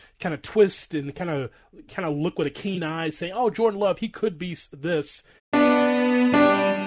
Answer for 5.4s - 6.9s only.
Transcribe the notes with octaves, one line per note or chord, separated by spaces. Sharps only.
B3 D4
G3 D4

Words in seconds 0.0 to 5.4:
kind of twist and kind of kind of look with a keen eye, saying, "Oh, Jordan Love, he could be this."